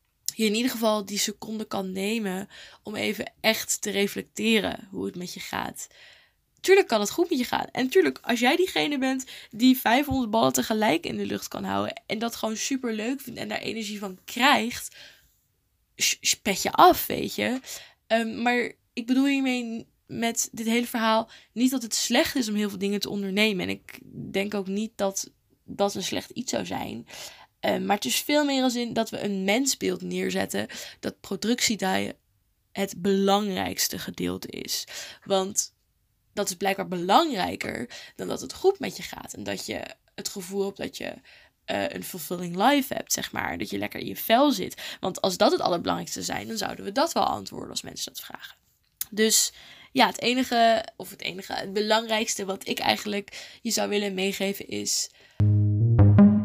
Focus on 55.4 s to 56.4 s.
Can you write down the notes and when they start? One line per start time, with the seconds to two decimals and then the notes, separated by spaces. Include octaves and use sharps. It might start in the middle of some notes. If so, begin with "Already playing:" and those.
Already playing: G#2
55.80 A#2
55.99 G#2
56.18 G#3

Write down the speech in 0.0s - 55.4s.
je in ieder geval die seconde kan nemen om even echt te reflecteren hoe het met je gaat tuurlijk kan het goed met je gaan. En tuurlijk, als jij diegene bent die 500 ballen tegelijk in de lucht kan houden. En dat gewoon super leuk vindt en daar energie van krijgt. Spet je af, weet je. Um, maar ik bedoel hiermee met dit hele verhaal niet dat het slecht is om heel veel dingen te ondernemen. En ik denk ook niet dat dat een slecht iets zou zijn. Um, maar het is veel meer als in dat we een mensbeeld neerzetten. Dat productie het belangrijkste gedeelte is. Want dat is blijkbaar belangrijker dan dat het goed met je gaat. En dat je het gevoel hebt dat je uh, een fulfilling life hebt, zeg maar. Dat je lekker in je vel zit. Want als dat het allerbelangrijkste zijn, dan zouden we dat wel antwoorden als mensen dat vragen. Dus ja, het enige, of het enige, het belangrijkste wat ik eigenlijk je zou willen meegeven is: